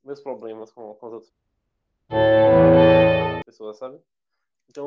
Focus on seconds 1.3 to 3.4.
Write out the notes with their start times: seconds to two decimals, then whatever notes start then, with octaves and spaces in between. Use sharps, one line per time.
2.12 D2 A2 A4
2.47 E2 B3
2.76 A4 D#5